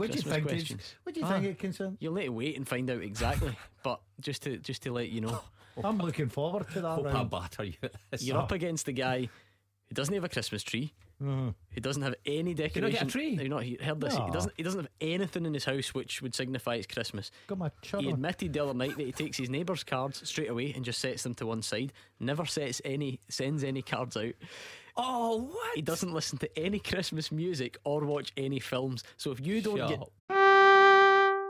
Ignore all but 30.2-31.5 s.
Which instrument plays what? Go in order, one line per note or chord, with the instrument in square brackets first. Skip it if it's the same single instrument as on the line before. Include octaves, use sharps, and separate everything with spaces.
[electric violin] G4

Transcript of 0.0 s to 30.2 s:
What do you Christmas think? questions. It's, what do you Ah. think it concerns? You'll need to wait and find out exactly. but just to just to let you know, I'm looking forward to that Hope I round. batter you. you're up against the guy who doesn't have a Christmas tree, Mhm. who doesn't have any you not decoration. get a tree? You're not he- heard this. He No. doesn't. He doesn't have anything in his house which would signify it's Christmas. Got my He churro. admitted the other night that he takes his neighbour's cards straight away and just sets them to one side. Never sets any sends any cards out. Oh, what? He doesn't listen to any Christmas music or watch any films. So if you don't Shut get up.